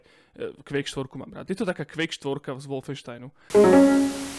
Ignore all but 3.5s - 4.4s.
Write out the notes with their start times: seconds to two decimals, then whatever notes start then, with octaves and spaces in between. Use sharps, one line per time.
3.55 G#3
3.64 F#3
3.73 C#4